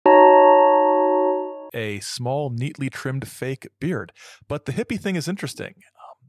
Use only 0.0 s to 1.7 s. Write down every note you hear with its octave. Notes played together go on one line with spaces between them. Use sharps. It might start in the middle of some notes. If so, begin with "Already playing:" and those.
D#4 F#4 C#5 A5 A#5